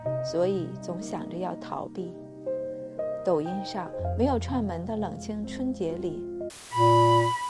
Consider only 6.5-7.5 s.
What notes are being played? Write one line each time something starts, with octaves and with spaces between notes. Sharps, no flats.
A#2 B5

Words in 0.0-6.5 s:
所以总想着要逃避。抖音上没有串门的冷清春节里，